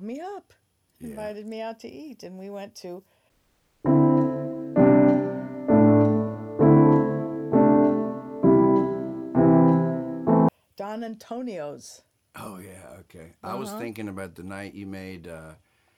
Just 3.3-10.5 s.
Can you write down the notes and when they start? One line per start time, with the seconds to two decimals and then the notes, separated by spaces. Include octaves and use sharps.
3.84 D3 C4 E4
4.76 C3 G3 D4
5.68 A2 A3 D4
6.59 D3 A3 C4 E4
7.52 C3 A3 D4
8.43 C3 G3 E4
9.35 C3 E3 C4 E4
10.27 E3 A3 C4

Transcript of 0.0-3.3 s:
me up, Yeah. invited me out to eat, and we went to